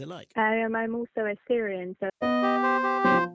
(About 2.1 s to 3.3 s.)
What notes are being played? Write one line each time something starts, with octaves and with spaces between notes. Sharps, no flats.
B3 D#5
G4
C5
G4
F#3 C5
F3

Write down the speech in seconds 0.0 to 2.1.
are like? Um, I'm also a Syrian, so